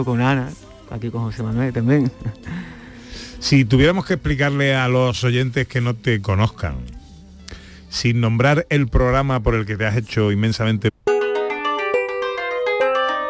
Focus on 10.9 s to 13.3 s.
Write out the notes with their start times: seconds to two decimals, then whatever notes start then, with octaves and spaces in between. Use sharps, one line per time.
11.07 B3 G#4
11.21 B3
11.35 D#4
11.50 D4
11.65 D5
11.79 G4
11.94 G4 B4
12.09 G4
12.22 C5
12.38 F4
12.51 D#5
12.66 G#4
12.80 C4 C5
12.95 D5
13.09 D#4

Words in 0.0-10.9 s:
con Ana, aquí con José Manuel también. Si tuviéramos que explicarle a los oyentes que no te conozcan, sin nombrar el programa por el que te has hecho inmensamente